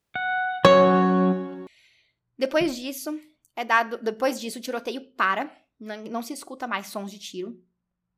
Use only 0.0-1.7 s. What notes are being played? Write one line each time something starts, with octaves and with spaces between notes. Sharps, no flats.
F#5
F#3 C#4 F#4 C#5